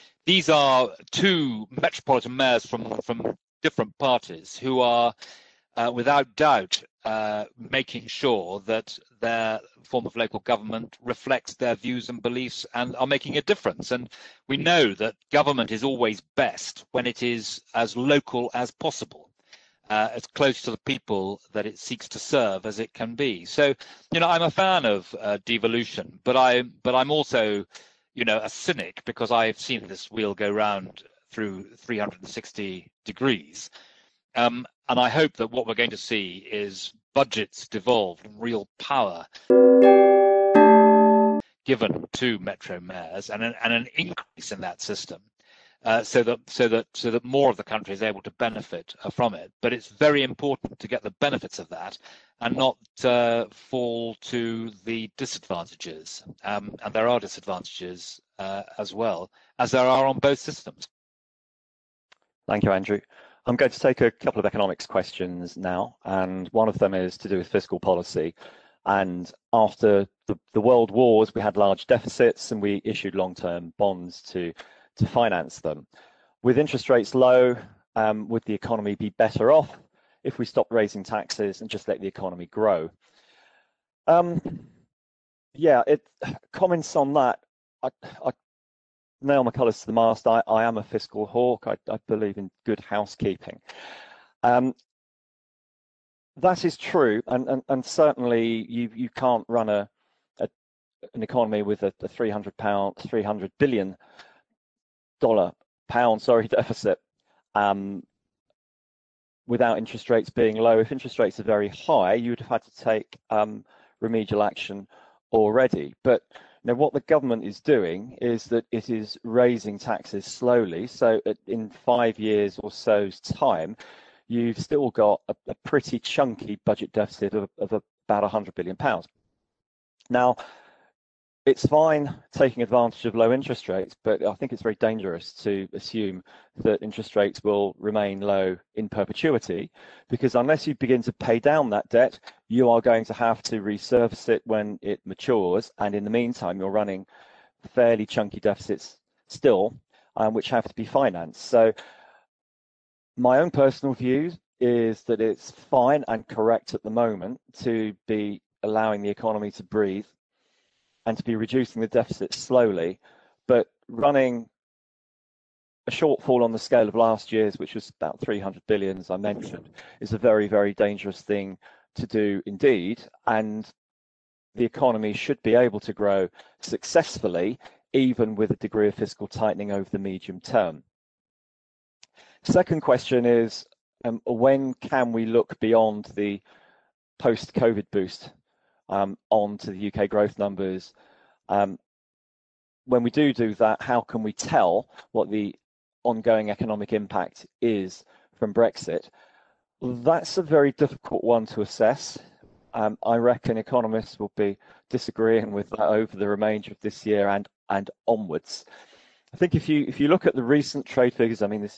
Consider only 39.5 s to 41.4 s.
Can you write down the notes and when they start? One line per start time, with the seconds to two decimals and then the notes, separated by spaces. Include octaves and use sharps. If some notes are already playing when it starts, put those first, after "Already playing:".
Already playing: C4 F#4 B4 D5
39.82 G4 D5 G5
40.55 A3 D4 G4 D5 A5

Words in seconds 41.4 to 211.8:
given to metro mayors and an, and an increase in that system. Uh, so that so that so that more of the country is able to benefit uh, from it. But it's very important to get the benefits of that and not uh, fall to the disadvantages. Um, and there are disadvantages uh, as well as there are on both systems. Thank you, Andrew. I'm going to take a couple of economics questions now, and one of them is to do with fiscal policy. And after the, the world wars, we had large deficits and we issued long-term bonds to, to finance them. With interest rates low, um, would the economy be better off if we stopped raising taxes and just let the economy grow? Um, yeah, it comments on that. I, I nail my colours to the mast. I, I am a fiscal hawk. I, I believe in good housekeeping. Um, that is true, and, and, and certainly you you can't run a, a an economy with a, a 300 pound 300 billion dollar pound sorry deficit um, without interest rates being low. If interest rates are very high, you would have had to take um, remedial action already. But now, what the government is doing is that it is raising taxes slowly. So, in five years or so's time, you've still got a, a pretty chunky budget deficit of, of about 100 billion pounds. Now, it's fine taking advantage of low interest rates, but I think it's very dangerous to assume that interest rates will remain low in perpetuity because unless you begin to pay down that debt, you are going to have to resurface it when it matures. And in the meantime, you're running fairly chunky deficits still, um, which have to be financed. So my own personal view is that it's fine and correct at the moment to be allowing the economy to breathe and to be reducing the deficit slowly, but running a shortfall on the scale of last year's, which was about 300 billion, as I mentioned, is a very, very dangerous thing to do indeed. And the economy should be able to grow successfully, even with a degree of fiscal tightening over the medium term. Second question is, um, when can we look beyond the post-COVID boost um, onto the UK growth numbers. Um, when we do do that, how can we tell what the ongoing economic impact is from Brexit? That's a very difficult one to assess. Um, I reckon economists will be disagreeing with that over the remainder of this year and, and onwards. I think if you if you look at the recent trade figures, I mean this